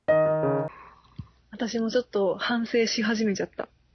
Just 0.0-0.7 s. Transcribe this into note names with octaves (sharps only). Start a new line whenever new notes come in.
D#3 D#5
D#3
C#3